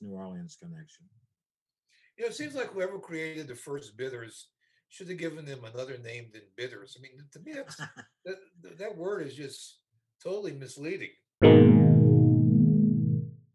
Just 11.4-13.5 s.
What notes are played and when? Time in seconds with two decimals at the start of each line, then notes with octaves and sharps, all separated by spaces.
11.42 G#2 B2 D#3 G#3 A#3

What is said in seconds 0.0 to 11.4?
New Orleans connection. You know, it seems like whoever created the first bitters should have given them another name than bitters. I mean, to me, that's, that, that word is just totally misleading.